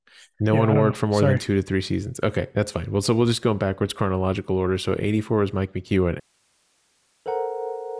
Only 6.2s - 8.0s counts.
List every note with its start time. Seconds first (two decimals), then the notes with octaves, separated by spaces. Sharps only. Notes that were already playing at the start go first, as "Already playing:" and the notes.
7.26 A4 A#4 C5 F#5 A#5